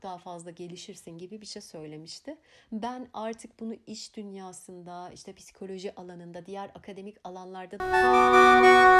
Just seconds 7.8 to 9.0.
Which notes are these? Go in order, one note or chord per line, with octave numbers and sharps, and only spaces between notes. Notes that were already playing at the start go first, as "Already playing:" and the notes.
Already playing: F#4
A5
B3
D6
F#4 D6
F#4 C#6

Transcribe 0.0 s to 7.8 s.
daha fazla gelişirsin gibi bir şey söylemişti. Ben artık bunu iş dünyasında, işte psikoloji alanında, diğer akademik alanlarda